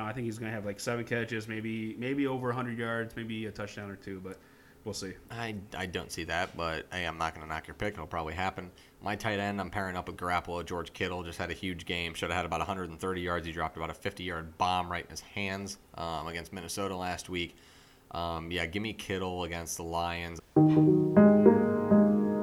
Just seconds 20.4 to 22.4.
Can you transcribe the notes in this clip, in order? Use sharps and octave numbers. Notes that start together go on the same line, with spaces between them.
D#3
D#3
F#3
G#3
A#3
G#3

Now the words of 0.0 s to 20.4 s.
I think he's going to have like seven catches, maybe maybe over 100 yards, maybe a touchdown or two, but we'll see. I, I don't see that, but hey, I'm not going to knock your pick. It'll probably happen. My tight end, I'm pairing up with Garoppolo. George Kittle just had a huge game. Should have had about 130 yards. He dropped about a 50 yard bomb right in his hands um, against Minnesota last week. Um, yeah, give me Kittle against the Lions.